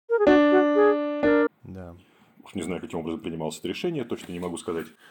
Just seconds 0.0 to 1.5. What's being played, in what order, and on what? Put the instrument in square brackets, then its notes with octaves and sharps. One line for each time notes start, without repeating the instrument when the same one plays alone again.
[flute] A#4
G#4
[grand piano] D4 [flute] F#4
[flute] F#4
G#4
[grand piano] D4 [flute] A#4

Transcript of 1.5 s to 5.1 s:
Да. Уж не знаю, каким образом принималось это решение, точно не могу сказать.